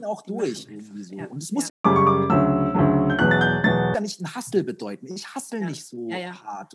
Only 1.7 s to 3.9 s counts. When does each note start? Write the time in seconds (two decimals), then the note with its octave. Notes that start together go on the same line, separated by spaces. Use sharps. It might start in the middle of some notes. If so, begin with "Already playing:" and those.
1.84 F#2 C#3 G3 D6
1.96 C#6
2.07 D6
2.30 D2 C#3 F#3 E6
2.74 D2 C#3 F#3
3.10 G6
3.19 E2 B2 F#3 F#6
3.31 A6
3.41 G6
3.64 E2 B2 F#3 A6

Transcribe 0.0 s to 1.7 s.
Auch durch irgendwie so. Ja, und es muss ja.